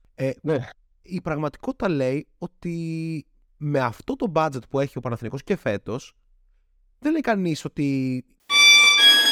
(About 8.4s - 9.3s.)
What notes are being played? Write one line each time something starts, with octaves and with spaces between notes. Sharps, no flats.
D6
G#6